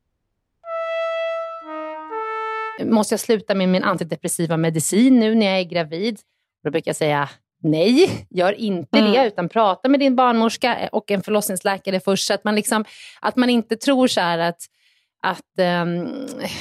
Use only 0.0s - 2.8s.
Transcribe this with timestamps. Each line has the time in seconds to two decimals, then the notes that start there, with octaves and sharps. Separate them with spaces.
0.66 E5
1.64 D#4
2.13 A4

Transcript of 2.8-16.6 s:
måste jag sluta med min antidepressiva medicin nu när jag är gravid? Då brukar jag säga nej, gör inte det, utan prata med din barnmorska och en förlossningsläkare först. Så att man, liksom, att man inte tror så här att att, ehm,